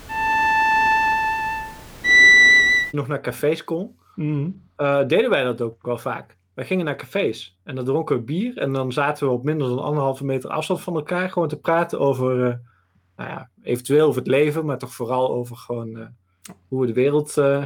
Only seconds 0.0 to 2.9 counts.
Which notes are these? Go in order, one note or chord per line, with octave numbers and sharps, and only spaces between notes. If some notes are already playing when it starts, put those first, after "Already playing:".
A5
B6